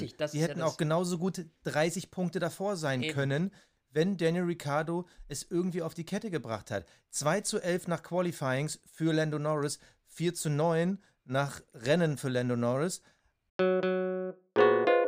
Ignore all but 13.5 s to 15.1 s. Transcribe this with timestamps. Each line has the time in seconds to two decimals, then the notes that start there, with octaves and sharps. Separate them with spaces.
13.59 F#3
13.83 F#3
14.56 A#2 B3 F#4 G#4 C5 C#6
14.87 F4 B4 C5 D#5